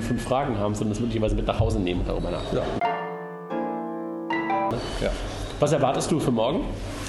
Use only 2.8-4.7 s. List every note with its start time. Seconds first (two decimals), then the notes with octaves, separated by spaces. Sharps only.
2.81 E3 F3 C#4 A4 D5 F5 F#5 A#5
3.50 A#3 D4 E4 A#4 C5 G#5
4.30 D2 E4 A4 A#5 B6
4.50 A2 D5 E5 G5 B5